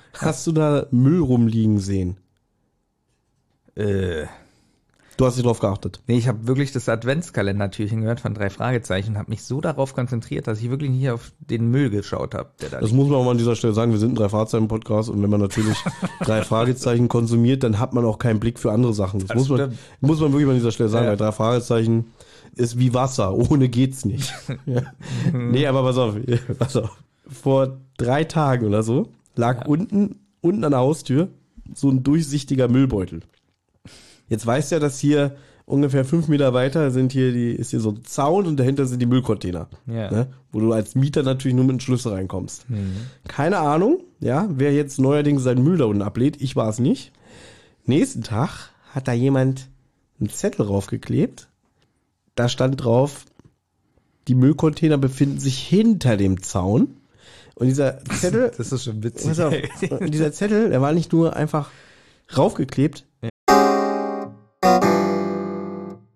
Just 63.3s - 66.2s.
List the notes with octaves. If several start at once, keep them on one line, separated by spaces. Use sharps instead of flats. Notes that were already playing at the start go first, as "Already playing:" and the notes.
G#3 C4 C#4 D#4 F#4 G4
F#3 B3 F4
G2 E3 F3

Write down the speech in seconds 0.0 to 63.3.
hast du da Müll rumliegen sehen? Äh. Du hast nicht drauf geachtet. Nee, ich habe wirklich das Adventskalender-Türchen gehört von drei Fragezeichen und habe mich so darauf konzentriert, dass ich wirklich nicht auf den Müll geschaut habe, der da Das muss man auch mal an dieser Stelle sagen. Wir sind ein drei Fahrzeichen Podcast und wenn man natürlich drei Fragezeichen konsumiert, dann hat man auch keinen Blick für andere Sachen. Das, Das muss man, muss man wirklich an dieser Stelle sagen. Ja. Weil drei Fragezeichen ist wie Wasser. Ohne geht's nicht. ja. Nee, aber pass auf, pass auf. Vor drei Tagen oder so lag unten, unten an der Haustür so ein durchsichtiger Müllbeutel. Jetzt weißt du ja, dass hier ungefähr fünf Meter weiter sind hier die, ist hier so ein Zaun und dahinter sind die Müllcontainer. Ja. Ne? Wo du als Mieter natürlich nur mit dem Schlüssel reinkommst. Keine Ahnung, ja, wer jetzt neuerdings seinen Müll da unten ablehnt, ich war es nicht. Nächsten Tag hat da jemand einen Zettel draufgeklebt. Da stand drauf, die Müllcontainer befinden sich hinter dem Zaun. Und dieser Zettel, Das ist schon witzig. Auf, und dieser Zettel, der war nicht nur einfach raufgeklebt, Ja.